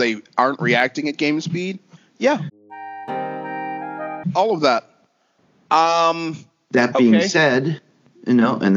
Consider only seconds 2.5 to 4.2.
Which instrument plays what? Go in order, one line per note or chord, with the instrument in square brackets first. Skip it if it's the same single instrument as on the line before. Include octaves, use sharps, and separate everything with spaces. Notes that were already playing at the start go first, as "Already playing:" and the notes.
Already playing: [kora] G#2
[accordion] G5 A#5
[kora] D#3 G3 C4 [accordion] G5 A#5
[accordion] G5 A#5
F5 G#5
D#5 G5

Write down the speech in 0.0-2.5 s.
they aren't reacting at game speed. Yeah,